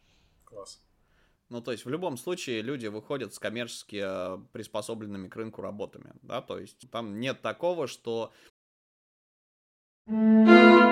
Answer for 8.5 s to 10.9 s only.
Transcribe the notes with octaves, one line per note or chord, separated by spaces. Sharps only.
A3
B3 F4